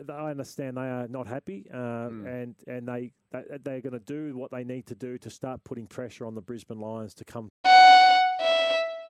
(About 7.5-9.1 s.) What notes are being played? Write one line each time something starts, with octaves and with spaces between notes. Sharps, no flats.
F#5
E5